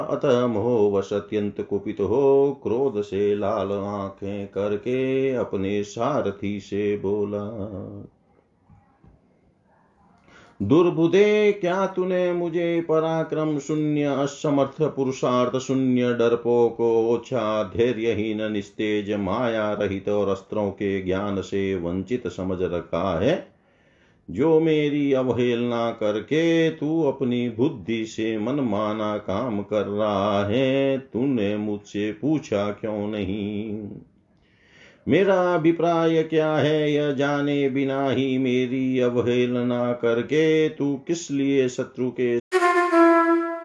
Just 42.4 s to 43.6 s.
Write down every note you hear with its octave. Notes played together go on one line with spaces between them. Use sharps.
F#4
F4
F4
E4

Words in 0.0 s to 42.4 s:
अतः मोहवश अत्यंत कुपित हो, क्रोध से लाल आँखें करके अपने सारथी से बोला, दुर्बुदे, क्या तूने मुझे पराक्रम शून्य, असमर्थ पुरुषार्थ शून्य डरपो को ओछा, धैर्यहीन, निस्तेज, माया रहित और अस्त्रों के ज्ञान से वंचित समझ रखा है? जो मेरी अवहेलना करके तू अपनी बुद्धि से मनमाना काम कर रहा है, तूने मुझसे पूछा क्यों नहीं? मेरा अभिप्राय क्या है, यह जाने बिना ही मेरी अवहेलना करके तू किस लिए शत्रु के